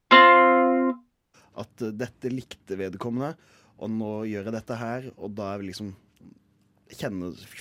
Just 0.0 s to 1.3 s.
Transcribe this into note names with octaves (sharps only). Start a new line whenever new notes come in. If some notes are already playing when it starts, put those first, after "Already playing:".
C4 F4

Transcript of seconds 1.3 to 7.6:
At eh, dette likte vedkommende, og nå gjør jeg dette her. Og da er vi liksom kjenner,